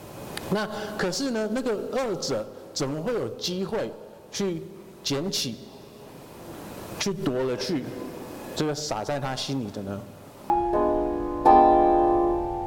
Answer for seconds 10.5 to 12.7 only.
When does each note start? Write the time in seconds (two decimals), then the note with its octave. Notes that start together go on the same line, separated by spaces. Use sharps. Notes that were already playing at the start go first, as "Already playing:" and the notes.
Already playing: A#3 F4 G#5
10.73 G#3 B3 D4
11.45 G#3 B3 D4 F4 G5 A5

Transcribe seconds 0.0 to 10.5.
那可是呢，那个恶者怎么会有机会去捡起、去夺了去这个撒在他心里的呢？